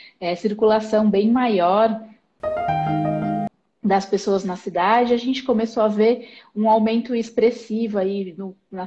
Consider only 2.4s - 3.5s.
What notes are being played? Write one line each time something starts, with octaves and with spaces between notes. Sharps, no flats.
D#5
F5
D#3 G5
G#3 D#4 F5
D#3 D#5
G#3 D#4 F5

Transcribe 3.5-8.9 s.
das pessoas na cidade, a gente começou a ver um aumento expressivo aí no, na